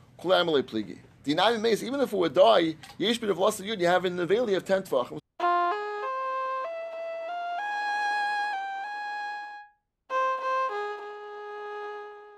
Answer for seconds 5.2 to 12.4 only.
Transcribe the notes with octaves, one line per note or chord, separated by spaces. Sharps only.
F4
G#4
C5
E5
E5
F5
G#5
G5
G#5
C5
C5
G#4
G#4